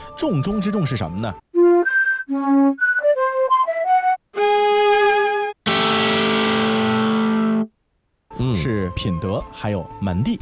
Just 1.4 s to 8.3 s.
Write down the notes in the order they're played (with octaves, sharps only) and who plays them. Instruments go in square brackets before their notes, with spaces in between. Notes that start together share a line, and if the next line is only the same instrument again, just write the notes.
[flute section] F4
G6
C#4
F#6
D5
C5
C6
E5
F#5
[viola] G#4 G#5
[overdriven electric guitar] A3 G4